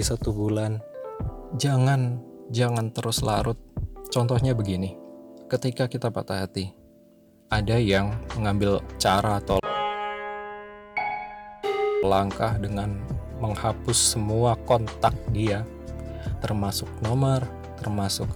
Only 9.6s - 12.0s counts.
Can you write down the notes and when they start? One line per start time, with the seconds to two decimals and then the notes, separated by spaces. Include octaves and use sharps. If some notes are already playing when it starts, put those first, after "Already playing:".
9.63 G#3 C#5 D#5 D#6
10.97 F#5 G#5 C#7
11.64 G4 G#4